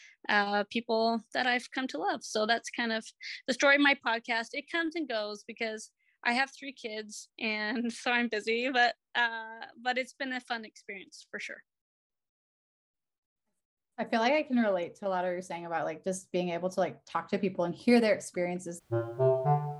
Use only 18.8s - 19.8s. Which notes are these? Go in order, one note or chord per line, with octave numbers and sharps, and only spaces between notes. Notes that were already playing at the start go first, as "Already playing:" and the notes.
A#2
C3
D3